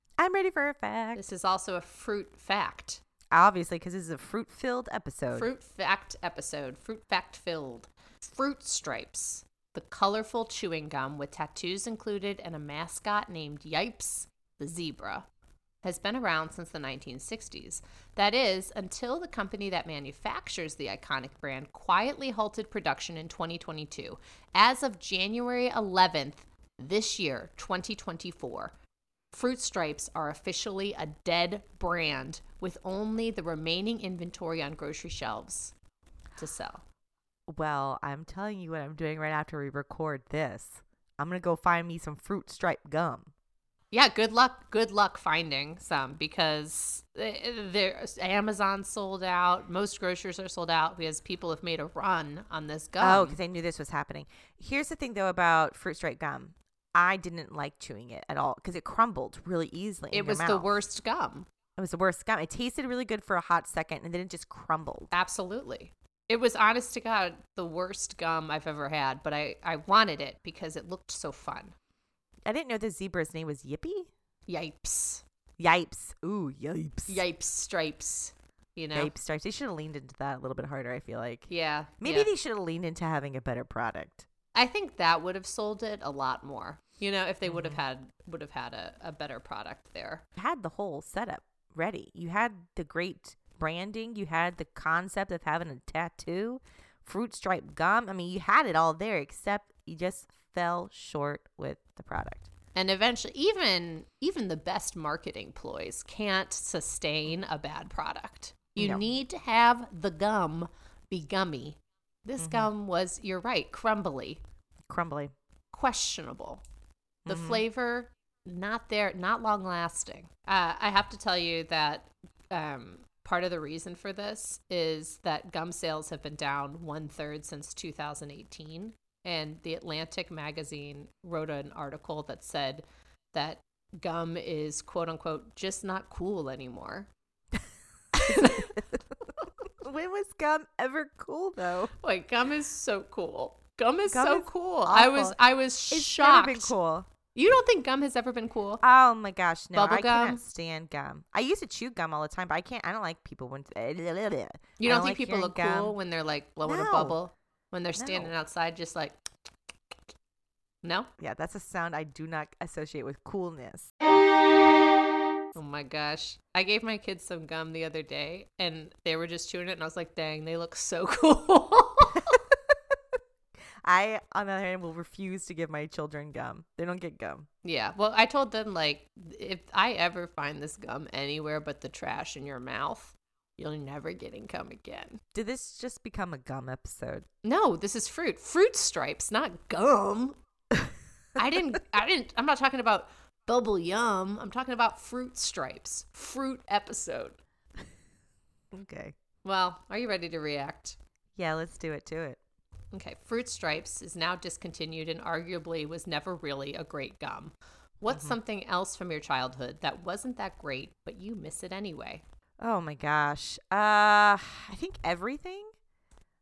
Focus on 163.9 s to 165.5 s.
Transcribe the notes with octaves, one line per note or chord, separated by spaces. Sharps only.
D#4 G4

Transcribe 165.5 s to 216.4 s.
Oh my gosh. I gave my kids some gum the other day and they were just chewing it and I was like, dang, they look so cool. I, on the other hand, will refuse to give my children gum. They don't get gum. yeah. Well, I told them like if I ever find this gum anywhere but the trash in your mouth, you're never getting gum again. Did this just become a gum episode? No, this is fruit. Fruit stripes, not gum. I didn't I didn't I'm not talking about bubble yum. I'm talking about fruit stripes. Fruit episode. Okay. Well, are you ready to react? Yeah, let's do it to it. Okay, Fruit Stripes is now discontinued and arguably was never really a great gum. What's something else from your childhood that wasn't that great, but you miss it anyway? Oh my gosh. Uh, I think everything.